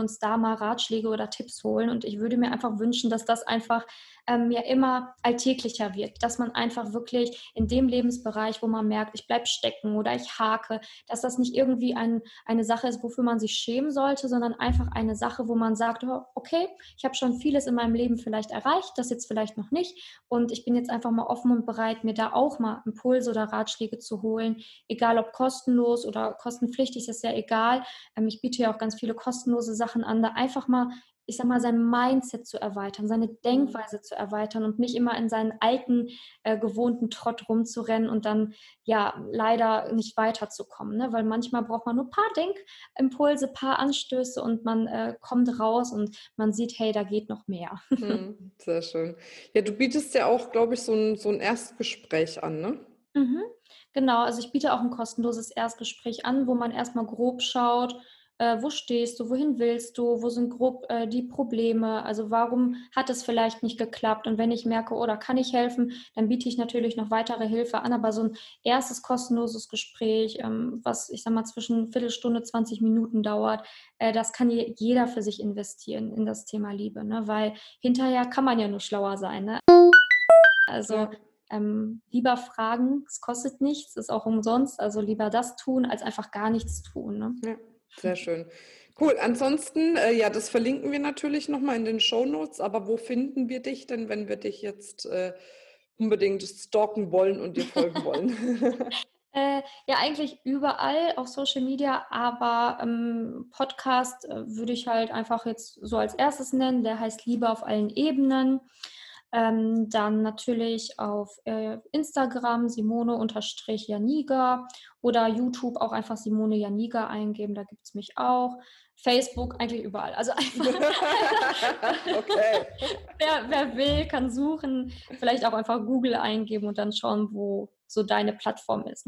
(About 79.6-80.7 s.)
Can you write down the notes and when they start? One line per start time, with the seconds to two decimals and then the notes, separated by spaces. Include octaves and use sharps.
79.68 F4
79.93 F#6
80.11 B6
80.30 E5
80.44 G6